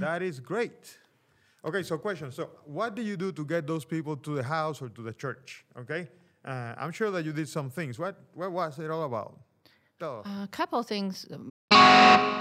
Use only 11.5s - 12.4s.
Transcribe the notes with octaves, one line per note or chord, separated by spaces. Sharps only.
G#3 F#4